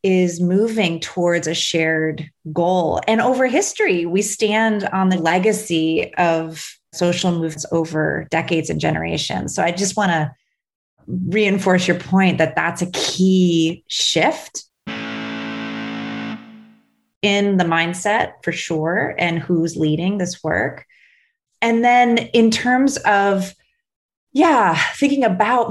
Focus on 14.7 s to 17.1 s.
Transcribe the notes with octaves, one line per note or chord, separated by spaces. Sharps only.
A3 C#4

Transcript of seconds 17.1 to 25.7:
in the mindset for sure and who's leading this work. And then in terms of, yeah, thinking about